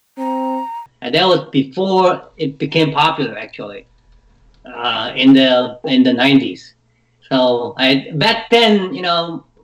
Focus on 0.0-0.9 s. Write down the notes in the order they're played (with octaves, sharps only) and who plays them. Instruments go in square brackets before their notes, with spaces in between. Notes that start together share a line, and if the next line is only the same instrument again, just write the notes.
[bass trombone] C4 [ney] A#5